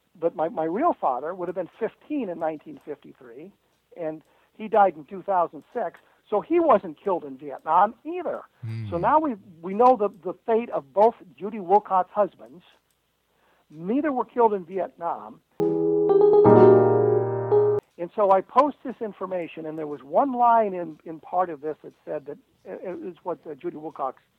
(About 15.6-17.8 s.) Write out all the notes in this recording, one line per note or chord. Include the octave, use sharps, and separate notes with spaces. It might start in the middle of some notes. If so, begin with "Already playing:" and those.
Already playing: E3 G3 G#4
G4
G#4
G#4
A#2 G3 A#3 D#4 G#4
F#4
G4
G#4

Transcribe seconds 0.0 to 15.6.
but my, my real father would have been 15 in 1953, and he died in 2006. So he wasn't killed in Vietnam either. So now we, we know the, the fate of both Judy Wilcott's husbands. Neither were killed in Vietnam.